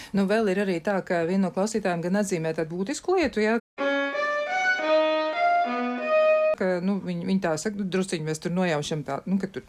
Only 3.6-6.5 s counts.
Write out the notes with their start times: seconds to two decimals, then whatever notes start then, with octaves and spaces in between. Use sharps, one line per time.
3.78 C#4
4.16 D5
4.49 F#5
4.82 D#4
5.36 F5
5.68 B3
6.00 D#5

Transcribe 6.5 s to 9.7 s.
ka nu, viņi, viņi tā saka, nu, drusciņi mēs tur nojaušam tā, nu, ka tur